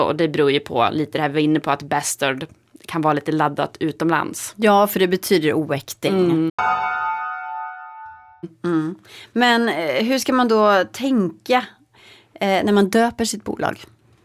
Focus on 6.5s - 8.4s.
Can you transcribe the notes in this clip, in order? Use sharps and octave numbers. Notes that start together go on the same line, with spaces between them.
F#5 A5 D#6 F6